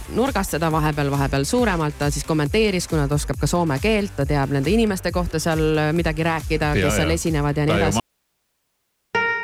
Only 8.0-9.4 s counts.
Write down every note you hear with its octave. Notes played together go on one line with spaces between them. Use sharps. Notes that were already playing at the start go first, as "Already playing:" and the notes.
A#4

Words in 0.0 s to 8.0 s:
nurgast seda vahepeal, vahepeal suuremalt, ta siis kommenteeris, kuna ta oskab ka soome keelt, ta teab nende inimeste kohta seal midagi rääkida, Ja, kes seal ja. esinevad ja nii edasi.